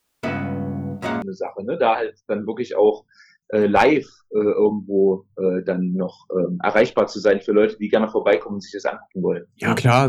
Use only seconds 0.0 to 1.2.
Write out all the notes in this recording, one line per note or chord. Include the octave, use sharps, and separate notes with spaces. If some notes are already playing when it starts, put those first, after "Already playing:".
C#2 G2 B3 C#4 E5
F#2 A#2 G#3 F5 F#5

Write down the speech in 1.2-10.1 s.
eine Sache. Ne? Da halt dann wirklich auch äh, live äh, irgendwo äh, dann noch äh, erreichbar zu sein für Leute, die gerne vorbeikommen und sich das angucken wollen. Ja, klar,